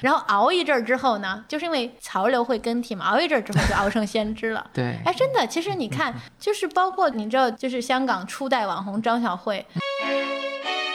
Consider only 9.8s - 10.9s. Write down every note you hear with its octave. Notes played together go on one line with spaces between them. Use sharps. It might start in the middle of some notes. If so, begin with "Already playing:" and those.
Already playing: C#5
A3 C#4 F4
D4 F#4 A4 D#5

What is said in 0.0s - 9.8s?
然后熬一阵儿。之后呢，就是因为潮流会更替嘛，熬一阵儿之后就 熬成先知了。对，哎，真的，其实你看，就是包括你知道，就是香港初代网红张小慧